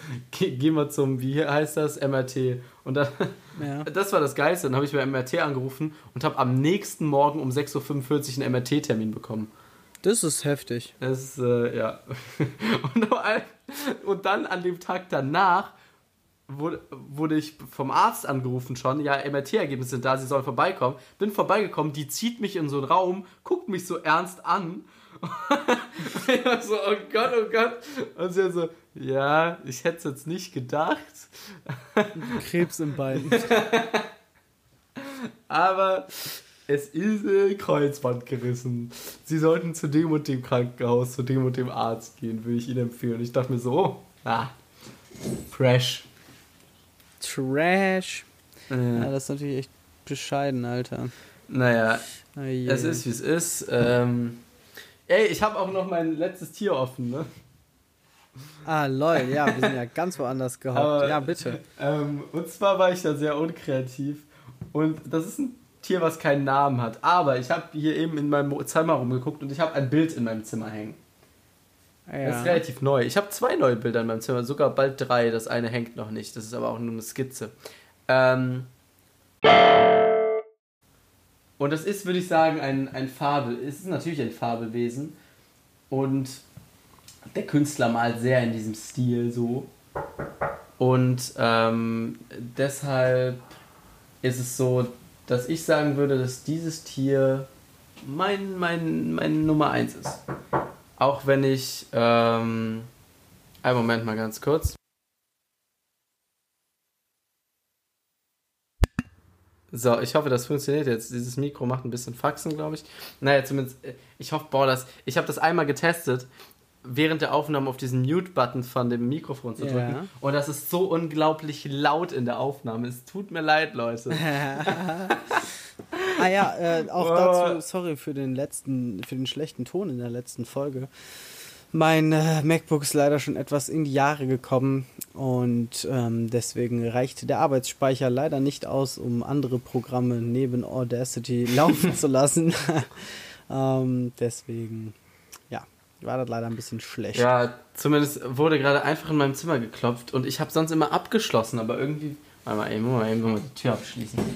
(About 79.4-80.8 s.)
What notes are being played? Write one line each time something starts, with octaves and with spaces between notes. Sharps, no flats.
A4 D5 E5 F5